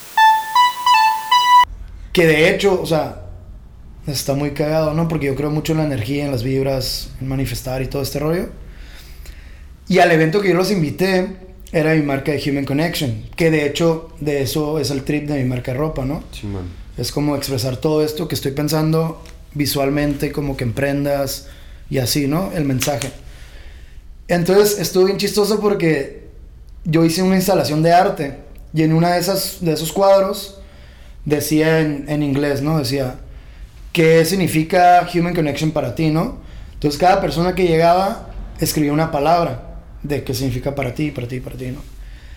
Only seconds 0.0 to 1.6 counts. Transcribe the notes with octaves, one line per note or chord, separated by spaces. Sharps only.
A5
B5
B5
A5
B5